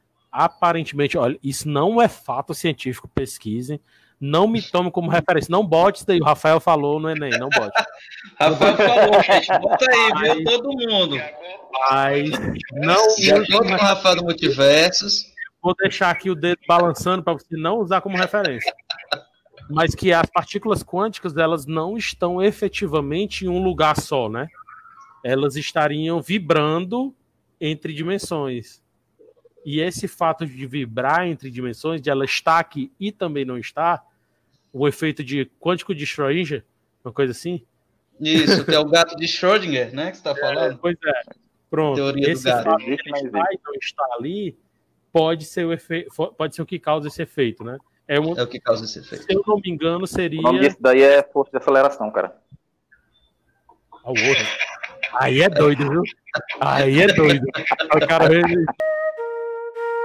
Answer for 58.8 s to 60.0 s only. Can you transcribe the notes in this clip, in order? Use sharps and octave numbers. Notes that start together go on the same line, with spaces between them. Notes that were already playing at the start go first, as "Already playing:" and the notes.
Already playing: D#5
A#4
A#4